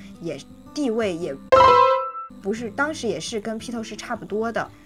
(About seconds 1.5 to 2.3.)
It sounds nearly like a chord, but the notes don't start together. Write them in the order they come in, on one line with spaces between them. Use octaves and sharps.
C5 E6 B5 C6 B4